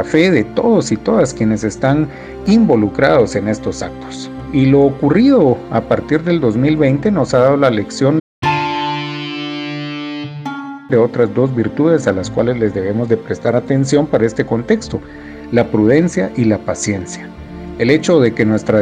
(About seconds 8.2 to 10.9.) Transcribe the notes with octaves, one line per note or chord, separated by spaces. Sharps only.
D3 F4 A5
C#4